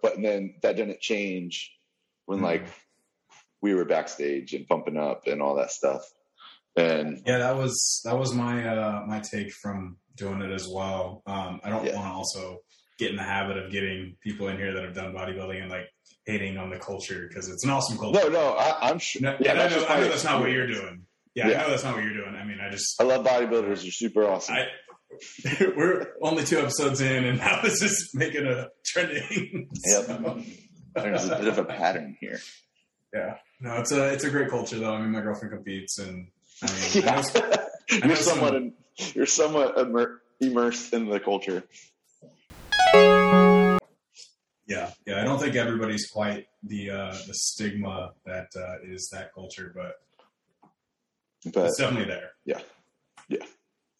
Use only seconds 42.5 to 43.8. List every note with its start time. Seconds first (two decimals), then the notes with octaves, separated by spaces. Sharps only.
42.72 G#5
42.79 F#5
42.87 E5
42.93 F#3 G#4 C#5
43.32 F#3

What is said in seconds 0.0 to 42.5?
But then that didn't change when Mhm. like we were backstage and pumping up and all that stuff. And Yeah, that was that was my uh, my take from doing it as well. Um, I don't Yeah. want to also get in the habit of getting people in here that have done bodybuilding and like hating on the culture because it's an awesome culture. no, no, I, I'm sure. No, yeah, I that's know, I know that's not what you're doing. Yeah, Yeah. I know that's not what you're doing. I mean, I just I love bodybuilders; they're super awesome. I we're only two episodes in, and now this is making a trending. Yep. There's a bit of a pattern here. yeah, no, it's a it's a great culture though. I mean, my girlfriend competes, and I mean, I know, I know you're some- somewhat in, you're somewhat immer- immersed in the culture.